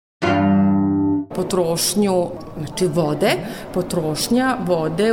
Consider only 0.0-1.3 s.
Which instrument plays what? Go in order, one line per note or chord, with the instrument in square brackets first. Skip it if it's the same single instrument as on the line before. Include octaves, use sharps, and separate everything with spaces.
[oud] E2 G2 F4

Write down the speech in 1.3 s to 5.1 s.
potrošnju znači vode, potrošnja vode